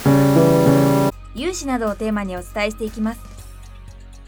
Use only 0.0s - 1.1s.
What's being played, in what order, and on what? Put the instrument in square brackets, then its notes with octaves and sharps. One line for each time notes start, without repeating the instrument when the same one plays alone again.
[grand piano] C#3 [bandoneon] G3
[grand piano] E3
C#3